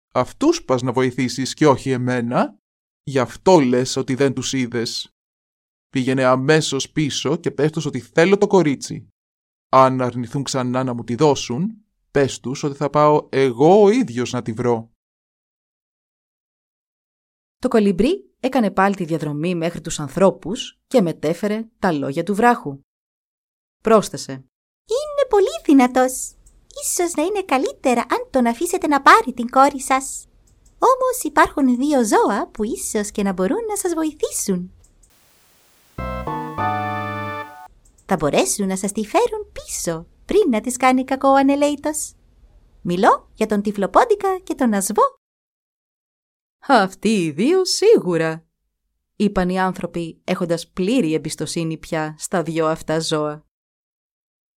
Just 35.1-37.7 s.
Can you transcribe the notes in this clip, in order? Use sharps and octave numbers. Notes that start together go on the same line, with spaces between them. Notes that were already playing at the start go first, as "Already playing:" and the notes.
B1 C5 E5
D#3 B3 A5 C#6
G#2 D4 A4 D5 F#5 A5 D#6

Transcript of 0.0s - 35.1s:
«Αυτούς πας να βοηθήσεις και όχι εμένα. Γι' αυτό λες ότι δεν τους είδες. Πήγαινε αμέσως πίσω και πες τους ότι θέλω το κορίτσι. Αν αρνηθούν ξανά να μου τη δώσουν, πες τους ότι θα πάω εγώ ο ίδιος να τη βρω. Το κολυμπρί έκανε πάλι τη διαδρομή μέχρι τους ανθρώπους και μετέφερε τα λόγια του βράχου. Πρόσθεσε. Είναι πολύ δυνατός. Ίσως να είναι καλύτερα αν τον αφήσετε να πάρει την κόρη σας. Όμως υπάρχουν δύο ζώα που ίσως και να μπορούν να σας βοηθήσουν.